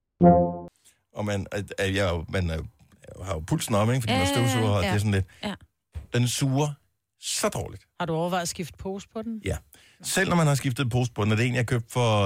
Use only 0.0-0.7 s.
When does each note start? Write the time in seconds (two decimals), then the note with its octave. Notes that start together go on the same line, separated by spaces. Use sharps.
0.22 F2 F3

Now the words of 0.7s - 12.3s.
Og man, jeg, er jo- man er, jo- har jo pulsen om, ikke? Fordi man Ja, støvsuger, og ja. det er sådan lidt. Ja. Den suger så dårligt. Har du overvejet at skifte pose på den? Ja. Selv når man har skiftet pose på den, og det er en, jeg købte for